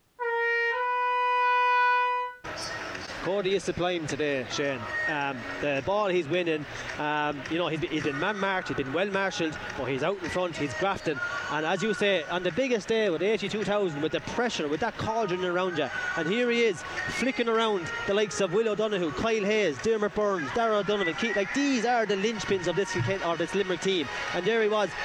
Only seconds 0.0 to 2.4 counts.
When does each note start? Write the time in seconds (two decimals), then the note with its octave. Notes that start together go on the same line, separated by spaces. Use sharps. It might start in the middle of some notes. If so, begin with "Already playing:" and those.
0.21 A#4
0.73 B4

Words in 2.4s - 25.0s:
Cody is sublime today, Shane. Um, the ball he's winning, um, you know, he's, he's been man marked, he's been well marshalled, but he's out in front, he's grafting. And as you say, on the biggest day with 82,000, with the pressure, with that cauldron around you, and here he is flicking around the likes of Will O'Donoghue, Kyle Hayes, Diarmaid Byrnes, Darragh O'Donovan. Like these are the linchpins of this or this Limerick team. And there he was,